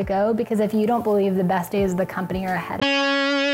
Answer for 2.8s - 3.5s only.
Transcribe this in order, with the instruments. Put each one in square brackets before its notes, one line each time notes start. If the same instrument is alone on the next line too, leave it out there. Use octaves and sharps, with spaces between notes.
[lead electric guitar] C#4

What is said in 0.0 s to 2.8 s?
go because if you don't believe the best days of the company are ahead